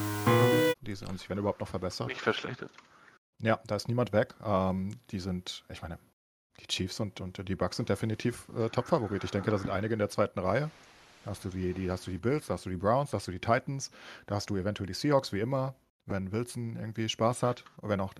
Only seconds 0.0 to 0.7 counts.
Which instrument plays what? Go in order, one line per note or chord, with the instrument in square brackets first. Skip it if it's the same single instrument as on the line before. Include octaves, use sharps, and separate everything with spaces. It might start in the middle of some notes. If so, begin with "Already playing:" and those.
Already playing: [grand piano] G#2
[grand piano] A#2 [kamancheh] B4
[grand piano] B2
D#3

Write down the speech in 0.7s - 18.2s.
Die haben sich, wenn überhaupt, noch verbessert. Nicht verschlechtert. Ja, da ist niemand weg. Ähm, die sind, ich meine, die Chiefs und, und die Bucks sind definitiv äh, Top-Favorit. Ich denke, da sind einige in der zweiten Reihe. Da hast du die, die, hast du die Bills, da hast du die Browns, da hast du die Titans, da hast du eventuell die Seahawks, wie immer, wenn Wilson irgendwie Spaß hat, wenn auch